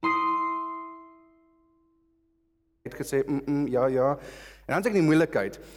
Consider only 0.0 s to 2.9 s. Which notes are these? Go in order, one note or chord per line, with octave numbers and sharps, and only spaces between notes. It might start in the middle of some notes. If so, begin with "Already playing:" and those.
E4 C6 D#6 C7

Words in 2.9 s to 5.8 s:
het gesê, "Mm, mm ja, ja." En dan sê ek nie moeilikheid.